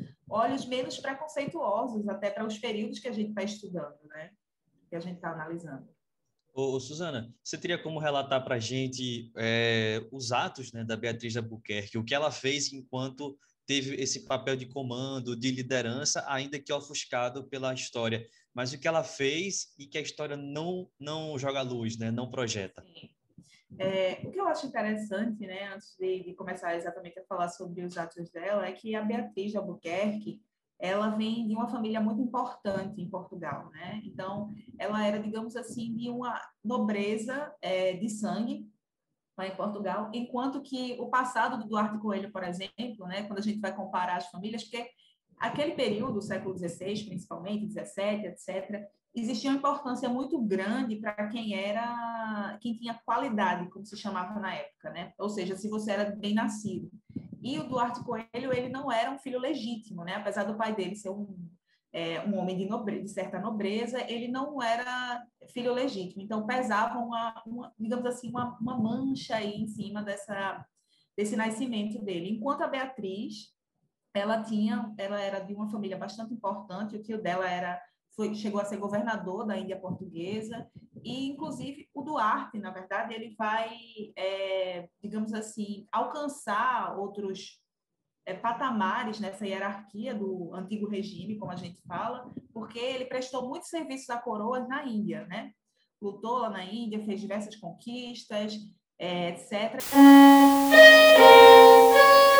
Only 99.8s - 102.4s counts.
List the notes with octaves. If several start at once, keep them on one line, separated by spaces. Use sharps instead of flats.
C#4
D#5
C4 A#4
C#5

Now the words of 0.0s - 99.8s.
olhos menos preconceituosos até para os períodos que a gente está estudando, né? Que a gente está analisando. Ô, Suzana, você teria como relatar para a gente é, os atos né, da Beatriz Albuquerque, o que ela fez enquanto teve esse papel de comando, de liderança, ainda que ofuscado pela história, mas o que ela fez e que a história não não joga luz, né, não projeta. Sim. É, o que eu acho interessante, né, antes de, de, começar exatamente a falar sobre os atos dela, é que a Beatriz de Albuquerque, ela vem de uma família muito importante em Portugal, né? Então, ela era, digamos assim, de uma nobreza é, de sangue lá em Portugal, enquanto que o passado do Duarte Coelho, por exemplo, né, quando a gente vai comparar as famílias, porque aquele período, século XVI, principalmente, XVII, etc., existia uma importância muito grande para quem era, quem tinha qualidade, como se chamava na época, né? Ou seja, se você era bem nascido. E o Duarte Coelho, ele não era um filho legítimo, né? Apesar do pai dele ser um, é, um homem de, nobre, de certa nobreza, ele não era filho legítimo. Então, pesava uma, uma digamos assim, uma, uma mancha aí em cima dessa, desse nascimento dele. Enquanto a Beatriz, ela tinha, ela era de uma família bastante importante, o tio dela era foi, chegou a ser governador da Índia Portuguesa, e inclusive o Duarte, na verdade, ele vai, é, digamos assim, alcançar outros é, patamares nessa hierarquia do antigo regime, como a gente fala, porque ele prestou muitos serviços à coroa na Índia, né? Lutou lá na Índia, fez diversas conquistas, é, etc.